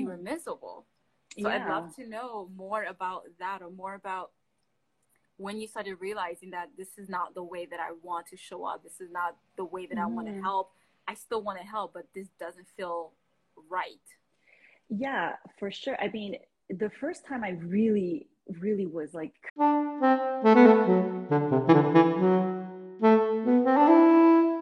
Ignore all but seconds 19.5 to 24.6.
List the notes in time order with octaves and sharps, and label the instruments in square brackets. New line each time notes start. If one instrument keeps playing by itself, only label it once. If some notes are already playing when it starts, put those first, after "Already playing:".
[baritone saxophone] D4
C4
A3
B3
A3
F#3
D3
C3
E3
D3
E3
F#3
A3
B3
C4
D4
E4